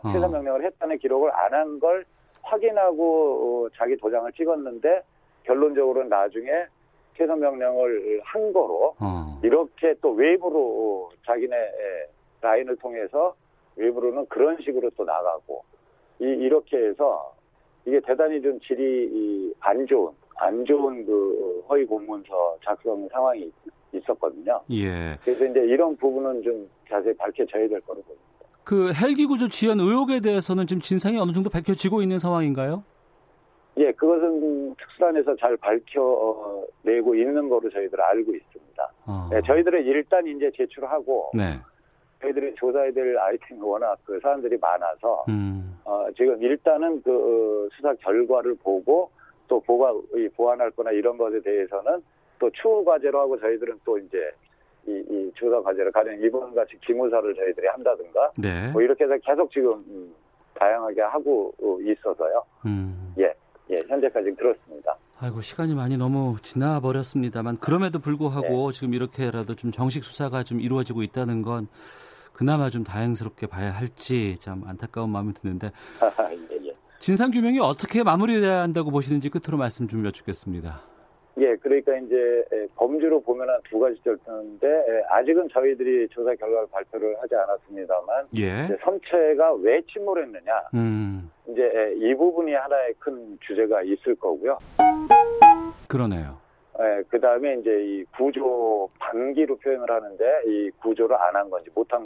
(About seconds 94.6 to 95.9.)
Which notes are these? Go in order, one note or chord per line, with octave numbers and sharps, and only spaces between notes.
D#4 F#5
A#4 G#5
E4 G#5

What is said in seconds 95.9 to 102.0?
그러네요. 예, 그 다음에 이제 이 구조 반기로 표현을 하는데 이 구조를 안 한 건지 못한